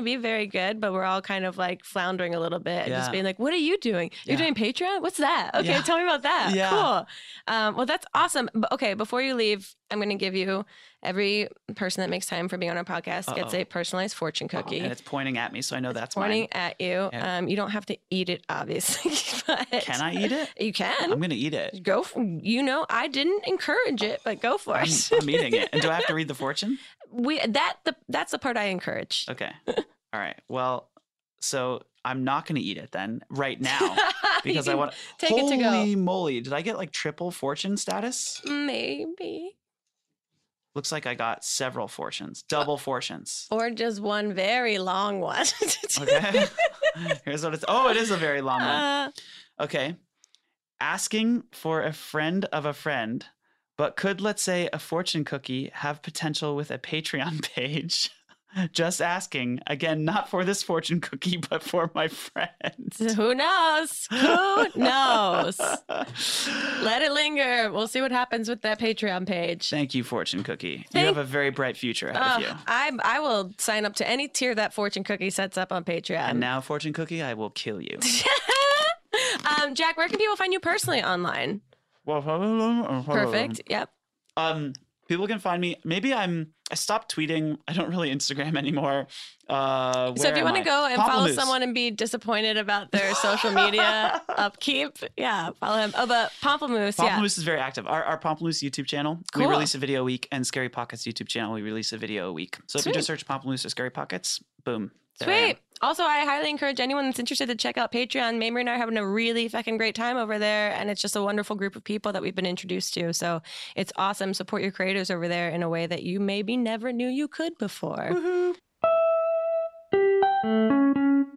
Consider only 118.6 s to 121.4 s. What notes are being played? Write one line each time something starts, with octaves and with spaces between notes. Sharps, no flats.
E5
G4
G5
A3
C#4
C#4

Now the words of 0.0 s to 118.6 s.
be very good, but we're all kind of like floundering a little bit and just being like, what are you doing? You're Yeah. doing Patreon? What's that? Okay, Yeah. tell me about that. Yeah. Cool. Um, well, that's awesome. But okay, before you leave, I'm going to give you every person that makes time for being on our podcast gets Uh-oh. a personalized fortune cookie and it's pointing at me so i know that's pointing mine at you. Yeah. Um, you don't have to eat it, obviously. But can i eat it You can. i'm gonna eat it go. For, you know, I didn't encourage it, but go for I'm, it. I'm eating it and do i have to read the fortune we that the that's the part I encourage. okay. All right. Well so i'm not gonna eat it then right now because i want take it to go. holy moly did i get like triple fortune status? Maybe. Looks like i got several fortunes double fortunes. Or just one very long one. okay. Here's what it's oh it is a very long one. Uh, okay. Asking for a friend of a friend but could let's say a fortune cookie have potential with a patreon page just asking again not for this fortune cookie but for my friends. who knows? Who knows? Let it linger. We'll see what happens with that Patreon page. thank you fortune cookie you have a very bright future ahead of you I I will sign up to any tier that fortune cookie sets up on Patreon. and now fortune cookie i will kill you um, Jack, where can people find you personally online? Perfect. Yep. Um, people can find me. Maybe I'm. I stopped tweeting. I don't really Instagram anymore. Uh, So if you want to go and follow Pamplemousse. someone and be disappointed about their social media upkeep, yeah, follow him. Oh, but Pamplemousse, yeah. Pamplemousse is very active. Our, our Pamplemousse YouTube channel, Cool. we release a video a week, and Scary Pockets YouTube channel, we release a video a week. So if you just search Pamplemousse or Scary Pockets, boom. there I am. Sweet. Also, I highly encourage anyone that's interested to check out Patreon. Mamrie and I are having a really fucking great time over there, and it's just a wonderful group of people that we've been introduced to. So it's awesome. Support your creators over there in a way that you maybe never knew you could before.